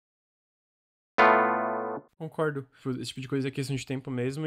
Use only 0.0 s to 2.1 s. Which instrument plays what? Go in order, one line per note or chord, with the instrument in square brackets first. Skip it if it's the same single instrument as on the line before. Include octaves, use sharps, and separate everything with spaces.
[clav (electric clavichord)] A2 A3 B3 F4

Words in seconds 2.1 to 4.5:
Concordo. Esse tipo de coisa é questão de tempo mesmo.